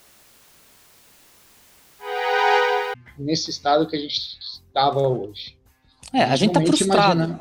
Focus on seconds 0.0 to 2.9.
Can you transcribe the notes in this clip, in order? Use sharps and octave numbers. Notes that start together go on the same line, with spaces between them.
G#4 B4 F#5 G5 A#5